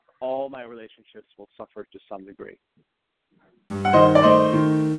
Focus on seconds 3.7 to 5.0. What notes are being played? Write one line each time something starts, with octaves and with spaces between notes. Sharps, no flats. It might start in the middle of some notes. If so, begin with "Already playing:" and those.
Already playing: G2
F#5
D#3 C5 D#5
D5
A3 C5 D#5
D#3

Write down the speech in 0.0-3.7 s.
all my relationships will suffer to some degree.